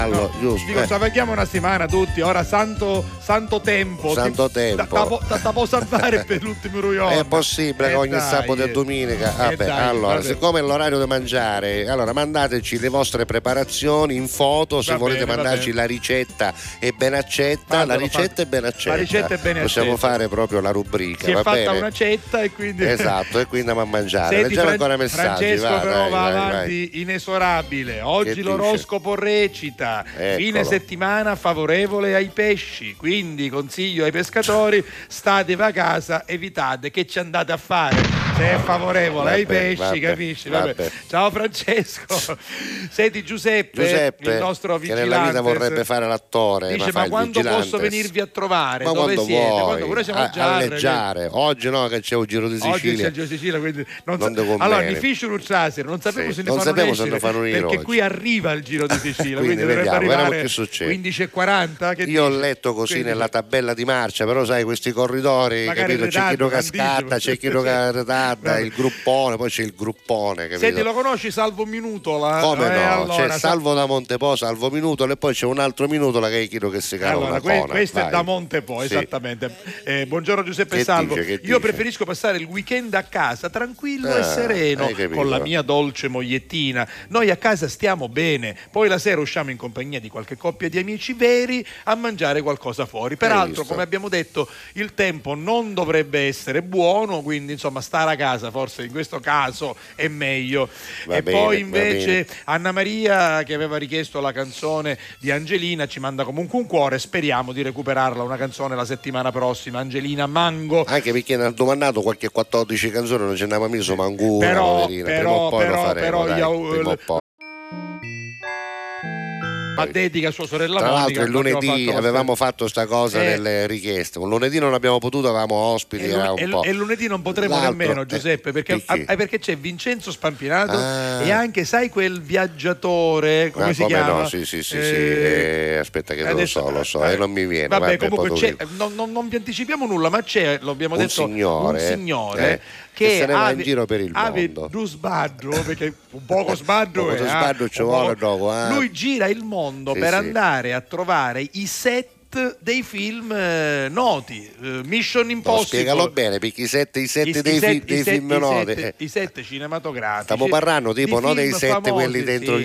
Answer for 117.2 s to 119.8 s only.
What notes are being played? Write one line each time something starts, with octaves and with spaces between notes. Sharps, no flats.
D#4 D7
F3 D4
A#2 B6 E7
F#4 D5 A5 B5 G#6 C7
E3 A3 G5
A2 E3 E6 F6 G6 G7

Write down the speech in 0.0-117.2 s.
Allora, no? giusto, Dico, eh. ci avvaghiamo una settimana tutti. Ora santo, santo tempo. Santo Ti- tempo. ta- può salvare per l'ultimo ruione. È possibile Eh, che ogni dai, sabato eh. e domenica. Eh, Vabbè, dai, allora, vabbè. siccome è l'orario di mangiare, allora mandateci le vostre preparazioni in foto. Se Va volete bene, mandarci la ricetta è ben accetta. Fatelo, la ricetta è ben accetta. La ricetta è ben Possiamo accetta. fare proprio la rubrica. Si è va fatta bene? una cetta e quindi. Esatto, e quindi andiamo a mangiare. Senti, Leggiamo Fran- ancora messaggi. Francesco va, però dai, va vai, vai. avanti inesorabile. Oggi l'oroscopo recita fine Eccolo. settimana favorevole ai pesci, quindi consiglio ai pescatori statevi a casa, evitate che ci andate a fare. Se è favorevole ai Vabbè, pesci, vabbè, capisci? Vabbè. Ciao Francesco. Senti Giuseppe, Giuseppe, il nostro che nella vita vigilante, vorrebbe fare l'attore, Dice ma, ma quando vigilante. posso venirvi a trovare? Ma Dove quando siete? vuoi, Quando pure siamo a, a Giarre, alleggiare. Oggi no, che c'è un giro di Oggi c'è Sicilia. il Giro di Sicilia, quindi non Non sa- allora, fiscio stasera, non sapevo Sì, se ne non fanno sapevo se ne escere, fanno perché oggi. qui arriva il Giro di Sicilia, Quindi quindi, dovrebbe arrivare che succede. 15.40 che Io ho letto così Quindi- nella tabella di marcia, però sai, questi corridori, Magari capito? C'è chi lo cascatta, c'è chi lo Vabbè. il gruppone, poi c'è il gruppone, capito? Senti, lo conosci Salvo Minutola? Come Eh, no? allora, c'è sa- Salvo da Montepo, Salvo Minutola e poi c'è un altro Minutola che è Chino che si cala Allora, que- questo è da Montepo, Sì. esattamente. Eh, buongiorno Giuseppe Che Salvo. dice, Io dice? preferisco passare il weekend a casa tranquillo e Ah, sereno hai capito. con la mia dolce mogliettina. Noi a casa stiamo bene, poi la sera usciamo in compagnia di qualche coppia di amici veri a mangiare qualcosa fuori. Peraltro, come abbiamo detto, il tempo non dovrebbe essere buono, quindi insomma stare a casa forse in questo caso è meglio. Va e bene, poi invece. Anna Maria che aveva richiesto la canzone di Angelina ci manda comunque un cuore, speriamo di recuperarla una canzone la settimana prossima, Angelina Mango. Anche perché ne ha domandato qualche 14 canzoni, non ce ne aveva messo manco una, Però, poverina. però, però, però dai, gli au- prima o poi.